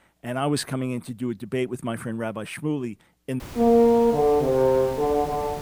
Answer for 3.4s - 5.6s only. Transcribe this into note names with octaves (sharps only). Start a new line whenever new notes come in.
A#3
D3
C3
D3
D3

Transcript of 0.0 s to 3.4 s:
and I was coming in to do a debate with my friend Rabbi Shmuley in